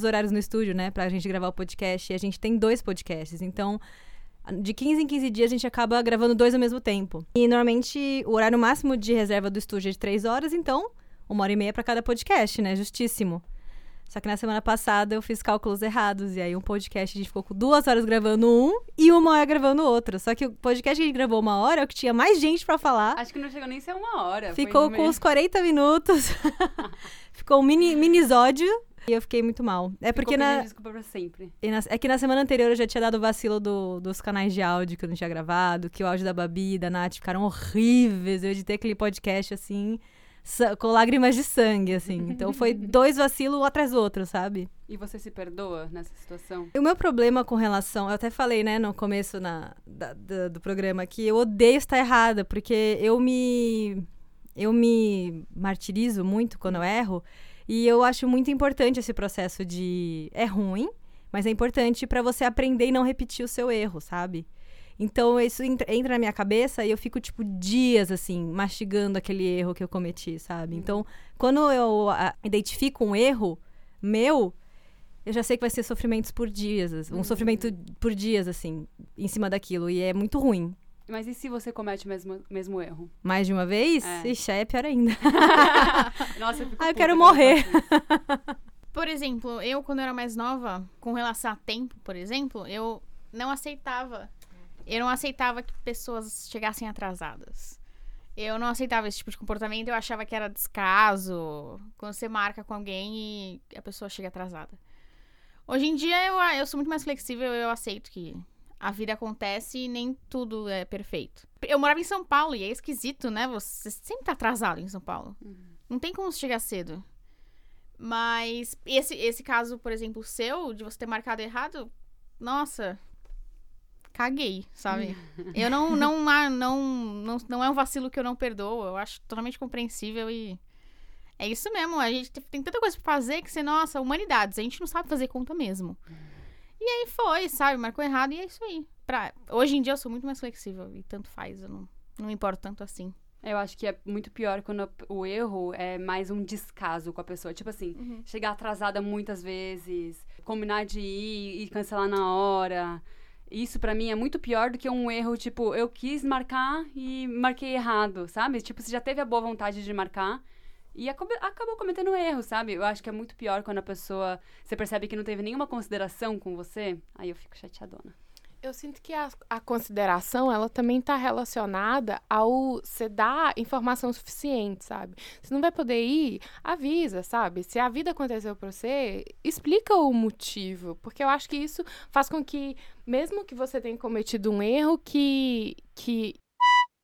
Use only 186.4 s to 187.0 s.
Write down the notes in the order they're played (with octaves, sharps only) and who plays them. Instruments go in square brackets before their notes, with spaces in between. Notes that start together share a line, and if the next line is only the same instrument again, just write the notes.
[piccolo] B5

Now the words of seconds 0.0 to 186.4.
os horários no estúdio, né, pra gente gravar o podcast. E a gente tem dois podcasts. Então, de 15 em 15 dias a gente acaba gravando dois ao mesmo tempo. E normalmente o horário máximo de reserva do estúdio é de três horas, então uma hora e meia pra cada podcast, né? Justíssimo. Só que na semana passada eu fiz cálculos errados. E aí um podcast a gente ficou com duas horas gravando um e uma hora gravando outro. Só que o podcast que a gente gravou uma hora é o que tinha mais gente pra falar. Acho que não chegou nem a ser uma hora. Ficou com meio- os 40 minutos. Ficou um mini minisódio. E eu fiquei muito mal. É porque Ficou na, desculpa pra sempre. e na- é que na semana anterior eu já tinha dado o vacilo do- dos canais de áudio que eu não tinha gravado, que o áudio da Babi e da Nath ficaram horríveis. Eu editei aquele podcast assim, com lágrimas de sangue, assim. Então foi dois vacilos um atrás do outro, sabe? E você se perdoa nessa situação? O meu problema com relação, eu até falei, né, no começo na, da- da- do programa, que eu odeio estar errada, porque eu me. Eu me martirizo muito quando eu erro, e eu acho muito importante esse processo de. É ruim, mas é importante pra você aprender e não repetir o seu erro, sabe? Então isso entra, na minha cabeça e eu fico, tipo, dias, assim, mastigando aquele erro que eu cometi, sabe? Então, quando eu ah, identifico um erro meu, eu já sei que vai ser sofrimentos por dias, um sofrimento por dias, assim, em cima daquilo. E é muito ruim. Mas e se você comete o mesmo, mesmo erro? Mais de uma vez? É. Ixi, aí é pior ainda. Nossa, eu fico Ah, eu quero morrer. Por exemplo, eu, quando eu era mais nova, com relação a tempo, por exemplo, eu não aceitava. Eu não aceitava que pessoas chegassem atrasadas. Eu não aceitava esse tipo de comportamento, eu achava que era descaso. Quando você marca com alguém e a pessoa chega atrasada. Hoje em dia eu, eu sou muito mais flexível, eu aceito que a vida acontece e nem tudo é perfeito. Eu morava em São Paulo e é esquisito, né? Você sempre tá atrasado em São Paulo. Não tem como chegar cedo. Mas esse, esse caso, por exemplo, seu, de você ter marcado errado, nossa, caguei, sabe? eu não, não, não, não, não é um vacilo que eu não perdoo, eu acho totalmente compreensível e é isso mesmo. A gente tem tanta coisa pra fazer que você, nossa, humanidades, a gente não sabe fazer conta mesmo. E aí foi, sabe? Marcou errado e é isso aí. Pra, hoje em dia eu sou muito mais flexível e tanto faz, eu não, não me importo tanto assim. Eu acho que é muito pior quando o erro é mais um descaso com a pessoa. Tipo assim, Uhum. chegar atrasada muitas vezes, combinar de ir e cancelar na hora. Isso pra mim é muito pior do que um erro, tipo, eu quis marcar e marquei errado, sabe? Tipo, você já teve a boa vontade de marcar e acabou cometendo um erro, sabe? Eu acho que é muito pior quando a pessoa, você percebe que não teve nenhuma consideração com você, aí eu fico chateadona. Eu sinto que a, a consideração, ela também está relacionada ao você dar informação suficiente, sabe? Você não vai poder ir, avisa, sabe? Se a vida aconteceu pra você, explica o motivo, porque eu acho que isso faz com que, mesmo que você tenha cometido um erro, que, que,